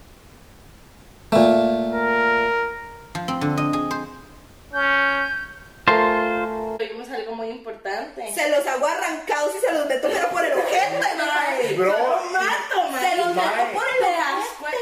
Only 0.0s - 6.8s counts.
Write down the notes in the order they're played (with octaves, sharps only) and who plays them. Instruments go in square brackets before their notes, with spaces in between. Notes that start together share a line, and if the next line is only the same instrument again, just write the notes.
[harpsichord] A#2 A3
[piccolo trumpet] A#4
[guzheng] F3
C4
D3
D#5
G#4
C5
[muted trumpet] C#4 [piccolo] G6
[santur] A3 A#4 G#5 [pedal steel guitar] F4 C5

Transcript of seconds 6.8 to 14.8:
vimos algo muy importante. Se los hago arrancados y se los meto pero por el ojete, mae. Bro, Lo mato, mae. Se los Mae. meto por el ojete.